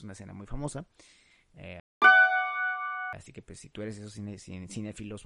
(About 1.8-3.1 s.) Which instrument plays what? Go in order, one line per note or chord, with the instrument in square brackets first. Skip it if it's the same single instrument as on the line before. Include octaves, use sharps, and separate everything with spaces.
[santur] F#5 D6